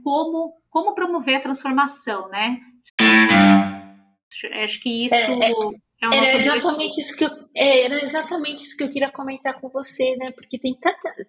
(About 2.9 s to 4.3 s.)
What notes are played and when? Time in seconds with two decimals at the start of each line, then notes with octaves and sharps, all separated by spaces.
3.00 A2
3.30 G2